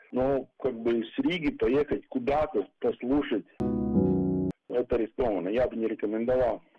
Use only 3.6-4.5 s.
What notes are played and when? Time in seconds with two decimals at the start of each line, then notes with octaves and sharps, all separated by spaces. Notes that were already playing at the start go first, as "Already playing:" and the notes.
Already playing: C#2 B2 B3 D#4 F#4
3.94 F#2 D#3 F#3 C#4 B4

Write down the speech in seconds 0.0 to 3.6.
Но как бы с Риги поехать куда-то, послушать,